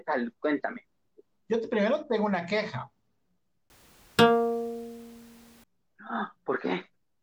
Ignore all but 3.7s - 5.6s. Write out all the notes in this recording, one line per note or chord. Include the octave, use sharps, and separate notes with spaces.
A#3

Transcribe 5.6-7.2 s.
¿Por qué?